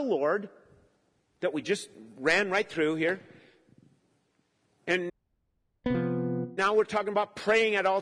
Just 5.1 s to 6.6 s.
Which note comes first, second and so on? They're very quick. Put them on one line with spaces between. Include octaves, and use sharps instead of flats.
B3 C3 F3